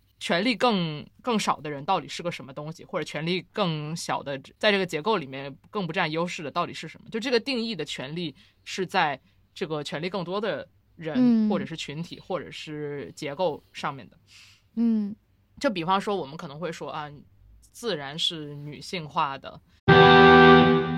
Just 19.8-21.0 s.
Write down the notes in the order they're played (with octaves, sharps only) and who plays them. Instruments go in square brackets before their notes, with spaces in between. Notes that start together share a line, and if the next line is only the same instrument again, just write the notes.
[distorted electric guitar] E2 B3 [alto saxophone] G4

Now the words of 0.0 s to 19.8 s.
权力更更少的人到底是个什么东西，或者权力更小的在这个结构里面更不占优势的到底是什么？就这个定义的权利是在这个权力更多的人，嗯或者是群体，或者是结构上面的。嗯就比方说，我们可能会说啊，自然是女性化的，